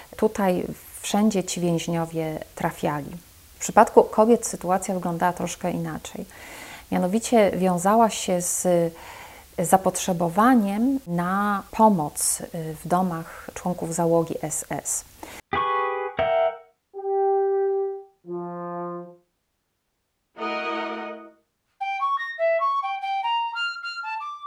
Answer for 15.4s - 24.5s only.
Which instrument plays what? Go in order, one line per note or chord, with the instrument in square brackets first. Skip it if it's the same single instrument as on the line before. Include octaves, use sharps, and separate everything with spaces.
[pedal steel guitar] G4 G#4 B4 C#6
A#4 E5 F#5 G5
[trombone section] G4
F3
[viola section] A3 E4 F#4 A#4 D#5 F#5
[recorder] G5
C#6
A#6
E5
C#6
G5
G5
A#5
F6
F6
A5
D6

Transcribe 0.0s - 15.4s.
Tutaj wszędzie ci więźniowie trafiali. W przypadku kobiet sytuacja wyglądała troszkę inaczej. Mianowicie wiązała się z zapotrzebowaniem na pomoc w domach członków załogi SS.